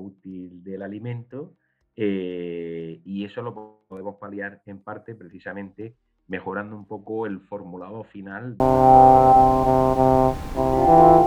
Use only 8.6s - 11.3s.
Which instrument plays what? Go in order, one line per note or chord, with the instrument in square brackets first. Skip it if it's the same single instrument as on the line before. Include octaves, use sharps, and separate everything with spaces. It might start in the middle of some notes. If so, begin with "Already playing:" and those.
Already playing: [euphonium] C3 [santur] D4
[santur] C4
B3
C4
[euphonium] C3
C3
C3
[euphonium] C3 [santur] E4
[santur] D4 F4 G4
[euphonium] E3
[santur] F4 A4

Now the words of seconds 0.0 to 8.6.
útil del alimento eh, y eso lo podemos paliar en parte precisamente mejorando un poco el formulado final